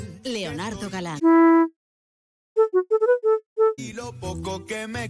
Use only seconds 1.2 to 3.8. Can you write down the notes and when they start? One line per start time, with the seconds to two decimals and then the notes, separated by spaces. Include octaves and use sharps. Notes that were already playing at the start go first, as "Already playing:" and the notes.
1.22 E4
2.57 A4
2.73 F#4
2.91 A4
3.01 A4
3.07 B4
3.24 A4
3.58 A4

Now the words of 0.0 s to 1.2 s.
Leonardo Galán.